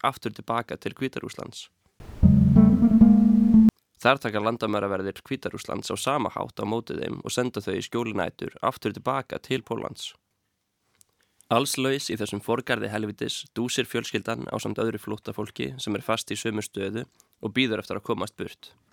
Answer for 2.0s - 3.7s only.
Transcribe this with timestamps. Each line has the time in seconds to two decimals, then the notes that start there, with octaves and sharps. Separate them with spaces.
2.23 E2 C#3 F#3 G#3
2.56 G3 A3
2.72 B3
2.82 A#3
2.91 A3
3.01 G#3 A#3
3.54 A3